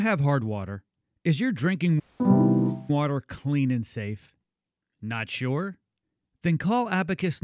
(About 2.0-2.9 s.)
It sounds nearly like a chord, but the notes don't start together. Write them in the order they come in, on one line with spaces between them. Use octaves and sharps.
B3 G3 C3 D#3 E3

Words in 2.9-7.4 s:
water clean and safe? Not sure? Then call Abacus